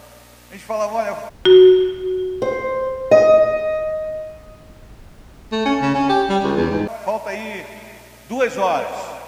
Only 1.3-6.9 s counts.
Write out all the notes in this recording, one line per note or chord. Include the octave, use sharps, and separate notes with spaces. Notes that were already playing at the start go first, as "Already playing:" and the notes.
F#4
C5
D#5
A3
C#4
C#3
C#4
G4
G3
C#2
E2
G#2